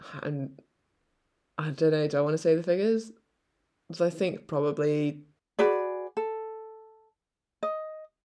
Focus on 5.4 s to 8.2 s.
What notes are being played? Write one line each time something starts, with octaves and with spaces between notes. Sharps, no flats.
F#4 G#4 B4 D5
A4
D#5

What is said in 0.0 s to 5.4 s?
and I don't know, do I want to say the figures? So I think probably